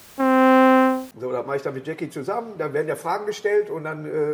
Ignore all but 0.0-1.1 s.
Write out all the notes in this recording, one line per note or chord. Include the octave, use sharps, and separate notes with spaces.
C4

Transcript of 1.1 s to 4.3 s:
So, da mache ich dann mit Jackie zusammen. Dann werden ja Fragen gestellt und dann äh,